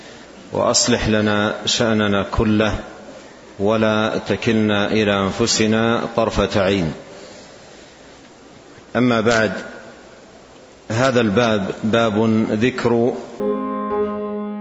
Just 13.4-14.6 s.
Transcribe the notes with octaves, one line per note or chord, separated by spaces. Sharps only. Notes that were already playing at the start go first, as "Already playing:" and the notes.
Already playing: G#3 C4
G#3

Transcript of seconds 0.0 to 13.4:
وأصلح لنا شأننا كله ولا تكلنا إلى أنفسنا طرفة عين. أما بعد هذا الباب باب ذكر